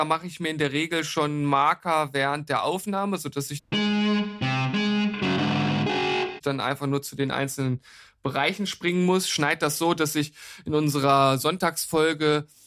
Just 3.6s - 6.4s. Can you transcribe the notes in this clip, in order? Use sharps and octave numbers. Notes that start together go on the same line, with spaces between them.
G#3
C3
G#3
C#3 F#3
G#2 D3
F#4 G#4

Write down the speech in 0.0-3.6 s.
Da mache ich mir in der Regel schon Marker während der Aufnahme, so dass ich